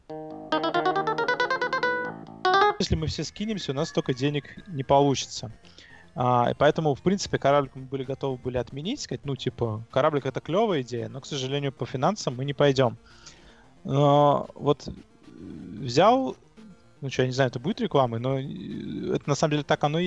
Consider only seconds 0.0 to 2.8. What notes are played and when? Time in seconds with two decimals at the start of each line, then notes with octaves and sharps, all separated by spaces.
0.10 D#3
0.30 G#1
0.52 D#3 D#4
0.64 E4
0.74 D#3 F4
0.85 F#4
0.96 D#2 G4
1.07 A4
1.18 C#3 A#4
1.28 B4
1.40 F3 B4
1.50 C5
1.61 D#2 B4
1.73 C5
1.83 A2 B4
2.05 A1
2.27 A1
2.45 A1 F#4
2.54 G4
2.61 G#4